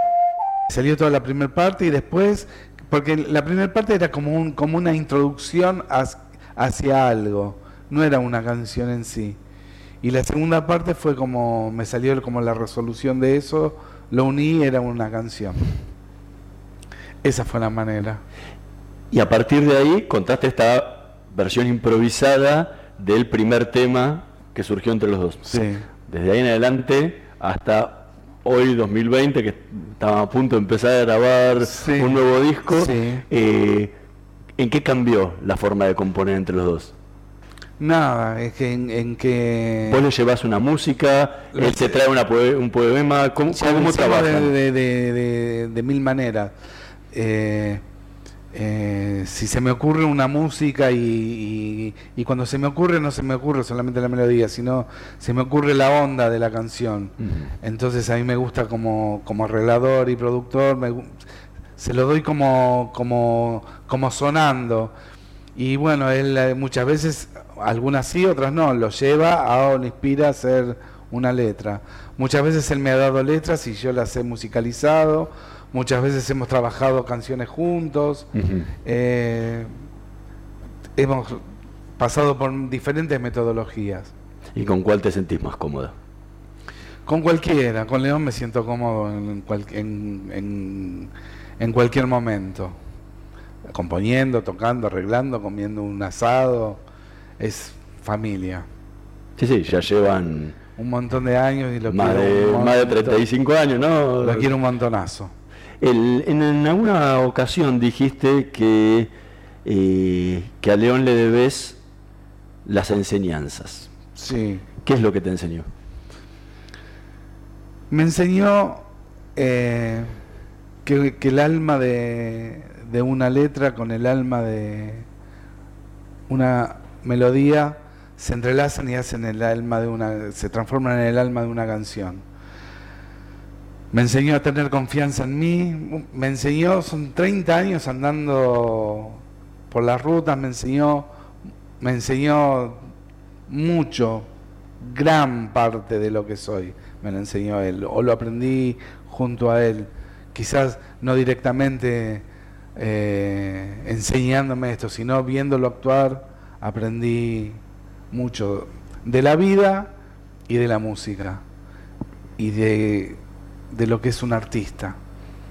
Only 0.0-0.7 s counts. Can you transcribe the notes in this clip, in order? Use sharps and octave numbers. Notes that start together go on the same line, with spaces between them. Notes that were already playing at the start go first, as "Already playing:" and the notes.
Already playing: F5
A5
G5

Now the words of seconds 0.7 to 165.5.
salió toda la primera parte y después, porque la primera parte era como, un, como una introducción hac- hacia algo, no era una canción en sí. Y la segunda parte fue como, me salió como la resolución de eso, lo uní, era una canción. Esa fue la manera. Y a partir de ahí contaste esta versión improvisada del primer tema que surgió entre los dos. Sí. Desde ahí en adelante hasta hoy 2020 que estaba a punto de empezar a grabar Sí. un nuevo disco. Sí. eh, ¿En qué cambió la forma de componer entre los dos? Nada, es que en, que... Vos le llevas una música, él te trae una un poema, ¿cómo, cómo trabajan? De, de, de, mil maneras. Eh, eh, si se me ocurre una música y, y, cuando se me ocurre no se me ocurre solamente la melodía, sino se me ocurre la onda de la canción. Entonces a mí me gusta como, como arreglador y productor, se lo doy como, como, como sonando. Y bueno, él eh, muchas veces, algunas sí, otras no, lo lleva a o lo inspira a hacer una letra. Muchas veces él me ha dado letras y yo las he musicalizado. Muchas veces hemos trabajado canciones juntos. Eh, hemos pasado por diferentes metodologías. ¿Y con cuál te sentís más cómodo? Con cualquiera. Con León me siento cómodo en, en, en cualquier momento componiendo, tocando, arreglando, comiendo un asado. Es familia. Sí, sí, ya llevan un montón de años y lo más quiero de, más de 35 años, ¿no? Lo quiero un montonazo. El, en, alguna ocasión dijiste que, eh, que a León le debes las enseñanzas. Sí. ¿Qué es lo que te enseñó? Me enseñó eh, que, que, el alma de, de una letra con el alma de una melodía se entrelazan y hacen el alma de una se transforman en el alma de una canción. Me enseñó a tener confianza en mí, me enseñó, son 30 años andando por las rutas, me enseñó me enseñó mucho, gran parte de lo que soy, me lo enseñó él, o lo aprendí junto a él, quizás no directamente eh, enseñándome esto, sino viéndolo actuar, aprendí mucho de la vida y de la música y de, de lo que es un artista.